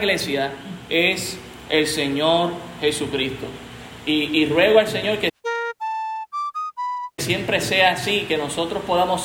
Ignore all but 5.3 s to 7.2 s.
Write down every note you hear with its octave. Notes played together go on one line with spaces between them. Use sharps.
A#4
A5
D6
D#6
B5